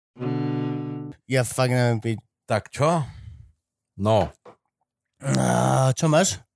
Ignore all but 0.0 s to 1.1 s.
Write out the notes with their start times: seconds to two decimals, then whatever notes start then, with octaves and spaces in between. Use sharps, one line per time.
0.17 B2 D3